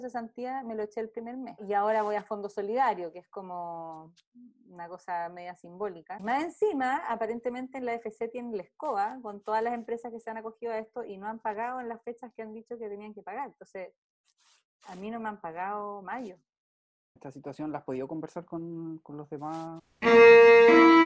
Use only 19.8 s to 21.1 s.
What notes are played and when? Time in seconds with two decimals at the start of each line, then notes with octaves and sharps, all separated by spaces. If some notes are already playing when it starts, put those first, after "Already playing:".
20.03 A#3
20.68 E4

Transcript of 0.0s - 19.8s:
cesantía me lo eché el primer mes. Y ahora voy a Fondo Solidario, que es como una cosa media simbólica. Más encima, aparentemente en la FC tienen la escoba con todas las empresas que se han acogido a esto y no han pagado en las fechas que han dicho que tenían que pagar. Entonces, a mí no me han pagado mayo esta situación, ¿la has podido conversar con, los demás?